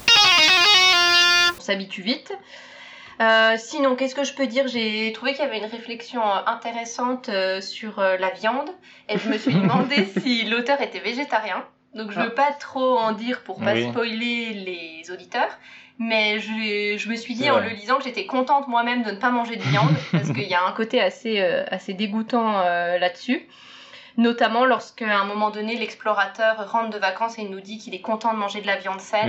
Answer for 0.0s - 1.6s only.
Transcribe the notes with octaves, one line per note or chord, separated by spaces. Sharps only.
A#4
G#4
F#4
F4
D#4
F#4
F4
G#4
F#4
F4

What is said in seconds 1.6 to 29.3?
s'habitue vite. Euh, sinon, qu'est-ce que je peux dire? J'ai trouvé qu'il y avait une réflexion euh, intéressante euh, sur la viande et je me suis demandé si l'auteur était végétarien. Donc je veux ah. pas trop en dire pour pas spoiler les auditeurs, mais je, je me suis dit en le lisant que j'étais contente moi-même de ne pas manger de viande parce qu'il y a un côté assez assez dégoûtant là-dessus. Notamment lorsqu'à un moment donné, l'explorateur rentre de vacances et il nous dit qu'il est content de manger de la viande saine.